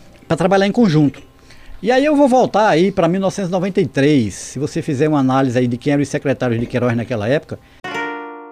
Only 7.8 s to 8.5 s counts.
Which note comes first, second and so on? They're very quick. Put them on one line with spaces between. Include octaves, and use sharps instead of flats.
F#4 F4 D4 A#4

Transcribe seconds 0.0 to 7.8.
para trabalhar em conjunto. E aí eu vou voltar aí para 1993. Se você fizer uma análise aí de quem eram os secretários de Queiroz naquela época,